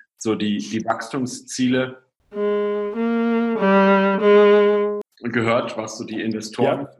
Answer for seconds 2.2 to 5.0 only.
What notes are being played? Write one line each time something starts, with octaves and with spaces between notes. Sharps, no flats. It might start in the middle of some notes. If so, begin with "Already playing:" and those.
G#3
A#3
G3
G#3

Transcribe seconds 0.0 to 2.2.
so die, die Wachstumsziele